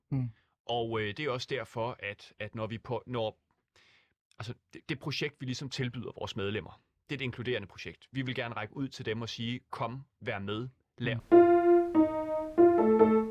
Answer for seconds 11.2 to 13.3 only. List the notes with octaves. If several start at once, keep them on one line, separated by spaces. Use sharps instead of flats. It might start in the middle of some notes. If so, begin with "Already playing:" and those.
F4
D#4
F4
A3 A4
A3 A4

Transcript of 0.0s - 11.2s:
Mm. Og øh, det er også derfor, at, at når vi på, når, altså det, det projekt, vi ligesom tilbyder vores medlemmer, det er et inkluderende projekt. Vi vil gerne række ud til dem og sige, kom, vær med, lad mm.